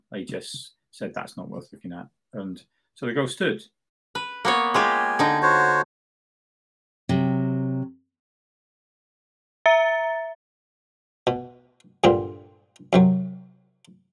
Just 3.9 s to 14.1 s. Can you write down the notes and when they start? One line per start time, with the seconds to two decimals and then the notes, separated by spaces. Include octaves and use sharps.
4.15 B4
4.45 A#3 B3 C#5
4.74 G#3 F4 G4 G#5
5.19 D3 D#4
5.42 F#4 C5 C#5
7.09 C3 F#3
9.66 E5 A#5 A6
11.27 B2
12.04 G2 A#2 D3 C4
12.93 F#2 C3 F#3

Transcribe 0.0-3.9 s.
They just said that's not worth looking at, and so the goal stood.